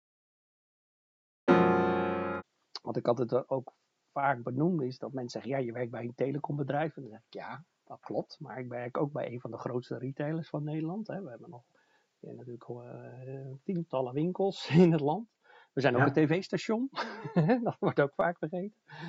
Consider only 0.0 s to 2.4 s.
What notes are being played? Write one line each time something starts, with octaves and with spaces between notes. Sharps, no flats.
F#2 B2 F3 G#3 C#4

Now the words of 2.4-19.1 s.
wat ik altijd ook vaak benoemd is dat mensen zeggen, ja, je werkt bij een telecombedrijf. En dan zeg ik, ja, dat klopt. Maar ik werk ook bij een van de grootste retailers van Nederland. Hè. We hebben nog ja, natuurlijk uh, tientallen winkels in het land. We zijn ook een tv-station. dat wordt ook vaak vergeten.